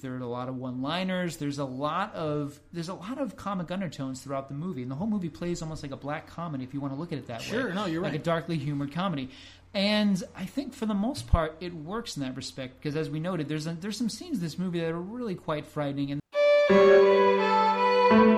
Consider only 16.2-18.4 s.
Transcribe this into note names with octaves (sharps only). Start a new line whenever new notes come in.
D5
G3 C#5
B4
A4
B4
A3